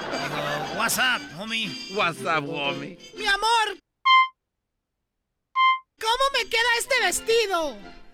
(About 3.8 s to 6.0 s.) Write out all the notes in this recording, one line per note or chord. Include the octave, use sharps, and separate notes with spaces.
C6
C6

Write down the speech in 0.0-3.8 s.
What's up, homie? WhatsApp, homie. ¡Mi amor!